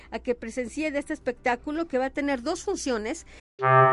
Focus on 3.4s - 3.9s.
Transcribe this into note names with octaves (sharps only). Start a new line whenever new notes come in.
C3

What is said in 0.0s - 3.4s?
a que presencie de este espectáculo que va a tener dos funciones,